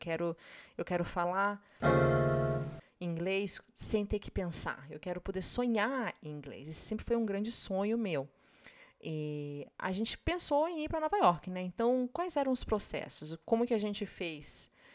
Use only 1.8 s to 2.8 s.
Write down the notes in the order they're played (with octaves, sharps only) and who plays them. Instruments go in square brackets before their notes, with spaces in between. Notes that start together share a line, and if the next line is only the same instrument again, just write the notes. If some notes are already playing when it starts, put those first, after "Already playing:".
[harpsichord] D#2 C#3 F3 A3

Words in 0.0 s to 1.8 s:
quero eu quero falar